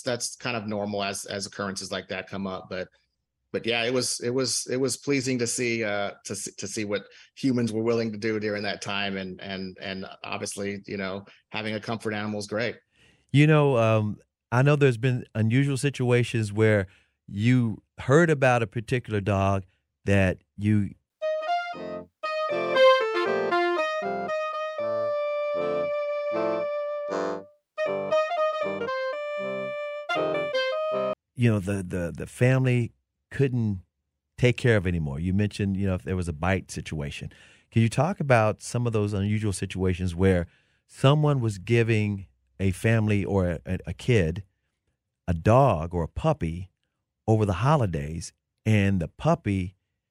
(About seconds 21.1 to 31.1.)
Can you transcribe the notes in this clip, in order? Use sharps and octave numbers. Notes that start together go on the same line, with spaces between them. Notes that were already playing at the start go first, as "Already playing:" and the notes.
D#5
D#5
F5
F2 D#3 A3 D#5
D#5
C3 F3 A3 D5
C5
A4
F4
A#2 F3 A3 G4
F4
D#5
F2 C3 G3 F5
D#5
D#5
A2 A3 D5
F2 D3 A3
A2 F3 A3
G2 F3 A3
D#5
G2 D3 G3 D5
D#5
F5
D#5
D#5
G2 D#3 G3 D5
A#4
C5
D5
C3 G3
F5
F2 C3 D#3 D#5
D5
C5
D#5
C3 G3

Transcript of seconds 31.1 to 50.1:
you know the the the family couldn't take care of anymore. You mentioned you know if there was a bite situation. Can you talk about some of those unusual situations where someone was giving a family or a, a kid a dog or a puppy over the holidays and the puppy